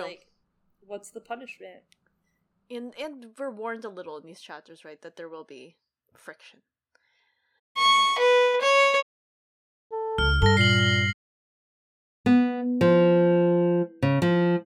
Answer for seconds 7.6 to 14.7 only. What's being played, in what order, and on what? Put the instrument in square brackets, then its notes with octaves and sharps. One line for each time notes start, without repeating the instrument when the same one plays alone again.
[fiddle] C#6
B4
C#5
[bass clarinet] A4
[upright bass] C#2 [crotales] F6
[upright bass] G2 [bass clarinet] A4 [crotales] A#6 G7
[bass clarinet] A#2 [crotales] C7 F#7
[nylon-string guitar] B3
F3
C#3
F3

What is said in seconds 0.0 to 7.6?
Like, what's the punishment? And and we're warned a little in these chapters, right, that there will be friction.